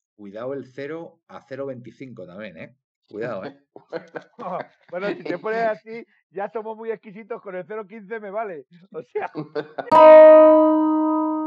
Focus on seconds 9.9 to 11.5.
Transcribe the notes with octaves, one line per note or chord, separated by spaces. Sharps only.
D#4 B5